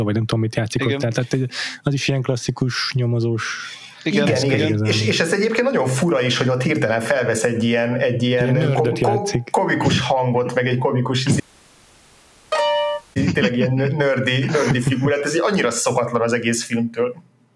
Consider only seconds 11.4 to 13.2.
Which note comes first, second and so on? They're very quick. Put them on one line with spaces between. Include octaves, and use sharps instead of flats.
D#5 A#5 D5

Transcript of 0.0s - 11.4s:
vagy nem tudom mit játszik igen. ott. Tehát az is ilyen klasszikus nyomozós igen, igen, igen. És, és ez egyébként nagyon fura is, hogy ott hirtelen felvesz egy ilyen, egy ilyen, ilyen ko- ko- komikus hangot, meg egy komikus,